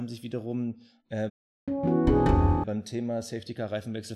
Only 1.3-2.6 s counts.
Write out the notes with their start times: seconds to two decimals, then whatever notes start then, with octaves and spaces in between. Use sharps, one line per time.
1.68 C#4
1.83 E3 B3 F#4
2.07 B2 C4 D4 G#4
2.26 F1 C#2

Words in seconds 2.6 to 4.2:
beim Thema Safety Car Reifenwechsel